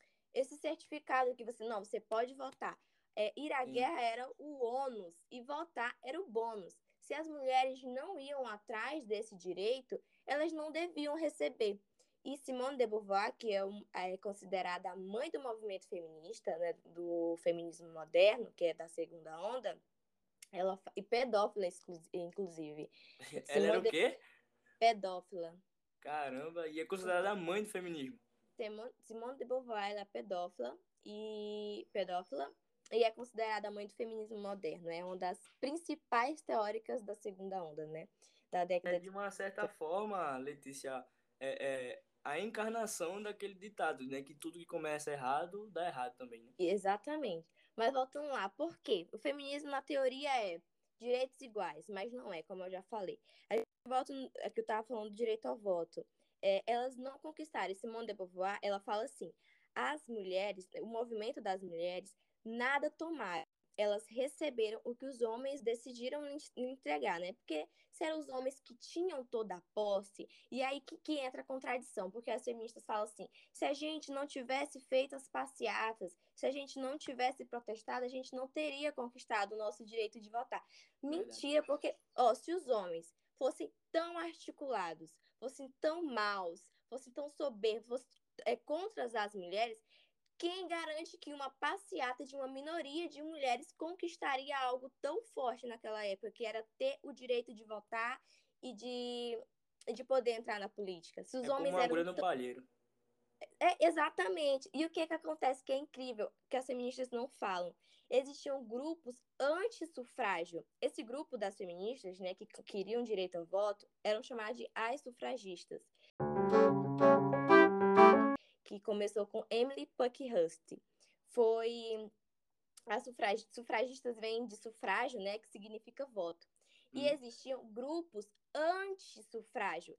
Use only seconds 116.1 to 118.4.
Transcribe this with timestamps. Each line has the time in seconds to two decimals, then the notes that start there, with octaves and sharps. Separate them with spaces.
116.20 D2
116.36 G3
116.52 G3 A3 C#4
116.68 C#3
116.84 C#3
117.00 G3 A3 C#4
117.16 C#3
117.33 C#4
117.48 G3 E4 G4
117.64 G3
117.81 G3
117.96 A3 E4 G4
118.13 C#4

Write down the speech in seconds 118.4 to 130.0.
que começou com Emily Puckhurst. Foi as sufrag... sufragistas vêm de sufrágio, né, que significa voto. E hum. existiam grupos anti-sufrágio.